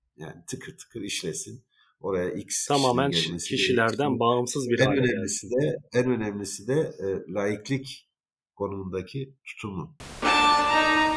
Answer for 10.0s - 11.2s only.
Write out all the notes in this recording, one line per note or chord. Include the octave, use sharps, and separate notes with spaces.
D4 A5
D#4 A#5